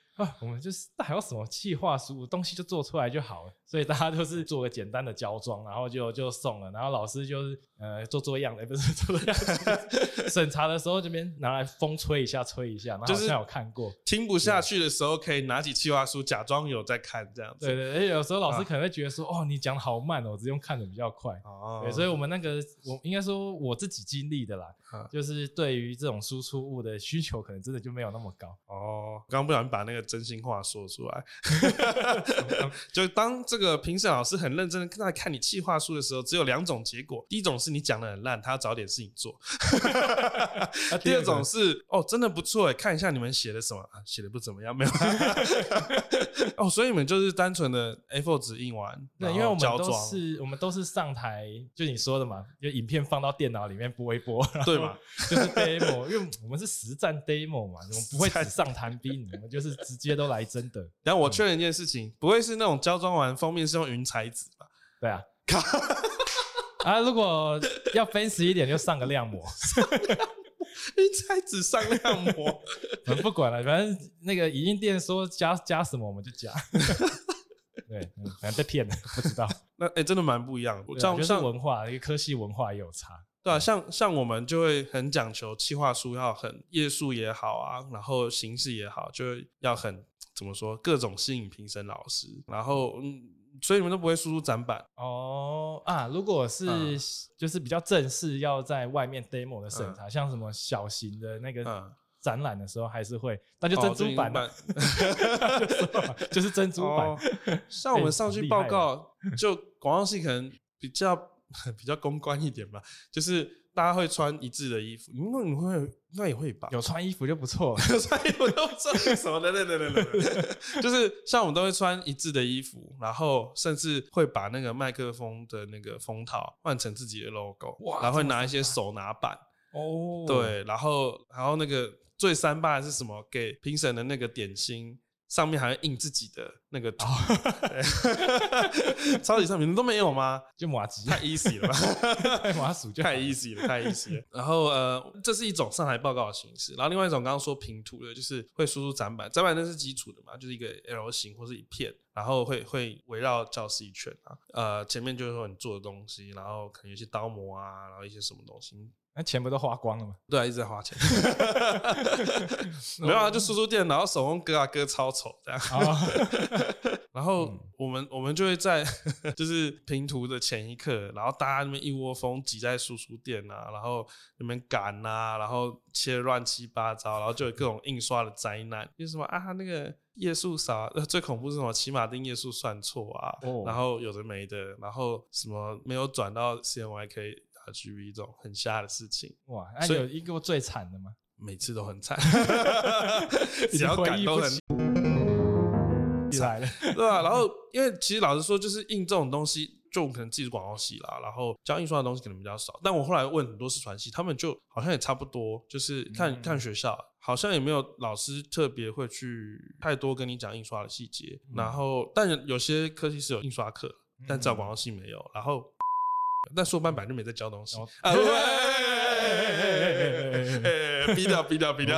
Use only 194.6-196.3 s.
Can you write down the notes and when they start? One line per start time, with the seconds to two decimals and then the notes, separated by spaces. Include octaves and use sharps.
194.70 B2 D3
194.79 D#3
194.88 B3
194.96 F3
195.04 D#2 D#3
195.16 C3
195.21 G#3
195.27 G#2
195.38 F2
195.55 F3
195.73 D#2
195.90 B3